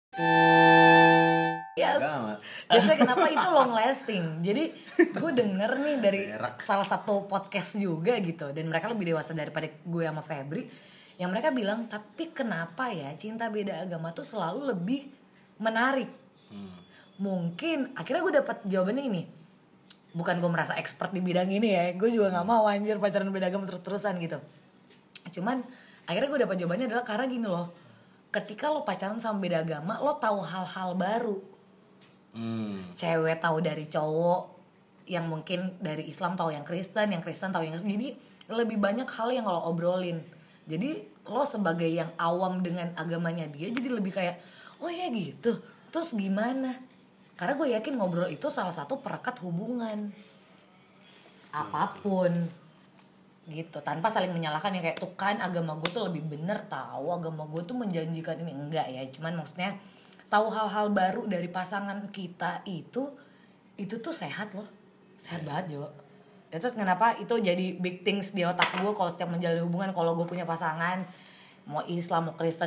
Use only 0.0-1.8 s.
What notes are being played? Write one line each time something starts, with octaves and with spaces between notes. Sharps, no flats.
E3 G5 A5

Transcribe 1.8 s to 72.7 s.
Yes. agama Biasanya kenapa itu long lasting. Jadi gue denger nih dari Berak. salah satu podcast juga gitu dan mereka lebih dewasa daripada gue sama Febri. Yang mereka bilang, tapi kenapa ya cinta beda agama tuh selalu lebih menarik? Mungkin akhirnya gue dapat jawabannya ini. Bukan gue merasa expert di bidang ini ya, gue juga nggak mau anjir pacaran beda agama terus-terusan gitu. Cuman akhirnya gue dapat jawabannya adalah karena gini loh. Ketika lo pacaran sama beda agama, lo tahu hal-hal baru hmm. cewek tahu dari cowok yang mungkin dari Islam tahu yang Kristen, yang Kristen tahu yang jadi lebih banyak hal yang lo obrolin. Jadi lo sebagai yang awam dengan agamanya dia jadi lebih kayak oh ya gitu. Terus gimana? Karena gue yakin ngobrol itu salah satu perekat hubungan. Apa pun. Gitu. Tanpa saling menyalahkan ya kayak tuh kan agama gue tuh lebih bener tahu agama gue tuh menjanjikan ini. Enggak ya. Cuman maksudnya tahu hal-hal baru dari pasangan kita itu itu tuh sehat loh. Sehat banget Jo. Ya terus kenapa itu jadi big things di otak gue kalau setiap menjalin hubungan? Kalau gue punya pasangan mau Islam mau Kristen